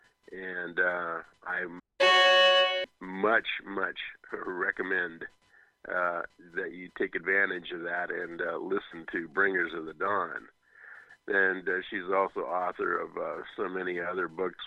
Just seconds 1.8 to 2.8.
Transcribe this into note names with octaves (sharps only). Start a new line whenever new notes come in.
F#4 C#5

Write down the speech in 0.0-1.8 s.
and uh, I